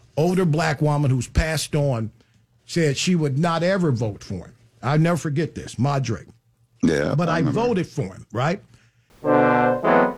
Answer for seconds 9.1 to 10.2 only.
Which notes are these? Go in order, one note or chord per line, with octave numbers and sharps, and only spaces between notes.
B2 D3 C5
E3 F#3 G#3 A3 B3 C4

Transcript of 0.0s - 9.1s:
older black woman who's passed on, said she would not ever vote for him. I'll never forget this, Ma Drake. Yeah. But I, remember. voted for him, right?